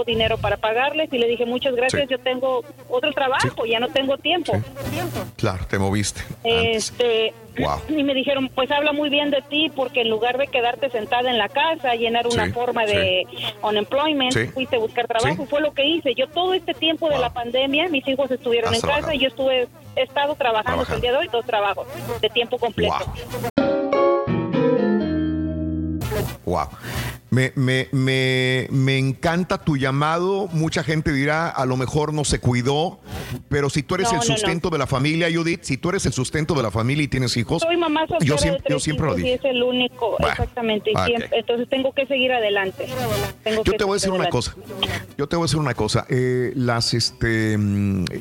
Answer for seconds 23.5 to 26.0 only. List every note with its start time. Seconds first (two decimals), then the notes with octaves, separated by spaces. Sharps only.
23.58 C#4 D#4 G4
23.93 F4 G#4 C#5
24.27 A#2 E3 F#3
24.53 D#3 B3 C4 G#4 A#4 B4
24.77 G#3 F4 A4
25.00 E2 D#4